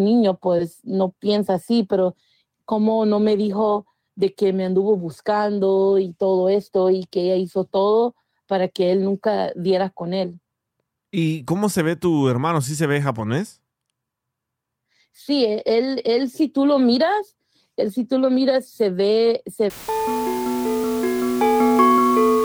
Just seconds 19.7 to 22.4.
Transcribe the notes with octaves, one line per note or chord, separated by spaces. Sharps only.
A4 A5
B3
F#4
B3
A4
B3
F#4
B3
A4 G#5
B3
F#4 C#6
B3
A4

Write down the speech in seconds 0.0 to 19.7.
niño, pues no piensa así, pero como no me dijo de que me anduvo buscando y todo esto y que ella hizo todo para que él nunca diera con él. ¿Y cómo se ve tu hermano? ¿Sí se ve japonés? Sí, e- él, él si tú lo miras, él si tú lo miras se ve, se